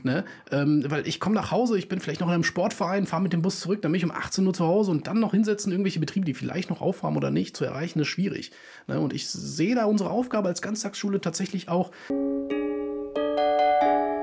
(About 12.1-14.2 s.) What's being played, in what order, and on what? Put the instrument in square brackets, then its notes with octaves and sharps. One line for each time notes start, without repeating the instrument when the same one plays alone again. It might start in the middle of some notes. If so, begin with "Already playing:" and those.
Already playing: [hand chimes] C#4 G#4 C#5
D4 G#4
D4 A4 D5
D5 F#5
D5 F#5
D4 G#4 E5 G#5